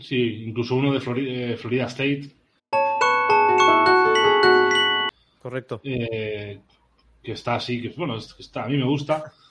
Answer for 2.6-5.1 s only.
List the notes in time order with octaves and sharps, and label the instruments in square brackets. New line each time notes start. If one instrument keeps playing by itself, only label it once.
[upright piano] C#5 [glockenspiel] A5
[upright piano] B4 [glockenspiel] C#6 F#6 C#7 E7
[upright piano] G#4 [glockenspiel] A5
[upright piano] F#4
[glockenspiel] C#6 F#6 C#7 E7
[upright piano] E4
[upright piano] F#4 [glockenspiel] F#6
[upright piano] A4
[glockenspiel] B6 F#7
[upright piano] G#4
[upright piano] F#4 [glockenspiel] F#6
[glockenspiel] B6 F#7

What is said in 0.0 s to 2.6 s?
Sí, incluso uno de Florida, Florida State.